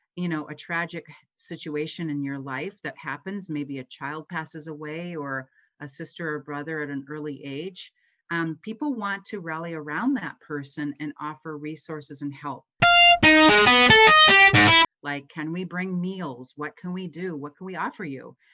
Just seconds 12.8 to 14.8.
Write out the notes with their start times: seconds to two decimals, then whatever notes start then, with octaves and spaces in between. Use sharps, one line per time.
12.83 F5
13.23 D#4
13.49 G#3
13.66 B3
13.90 A4
14.08 D#5
14.29 G4
14.55 G#2
14.67 E4